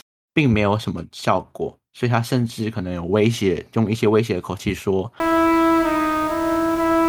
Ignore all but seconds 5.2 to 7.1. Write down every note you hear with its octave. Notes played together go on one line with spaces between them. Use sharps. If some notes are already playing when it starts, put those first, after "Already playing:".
Already playing: E4
D#4
E4
E4